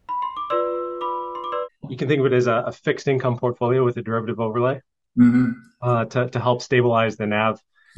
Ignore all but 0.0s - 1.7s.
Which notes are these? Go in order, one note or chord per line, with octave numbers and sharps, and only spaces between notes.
B5
C6
D6
F4 B4 D5 C6 E6
B5 D6
C6
D6
B4 D5 C6 E6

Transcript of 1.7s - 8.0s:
you can think of it as a, a, fixed income portfolio with a derivative overlay mm-hmm. Uh, to to help stabilize the NAV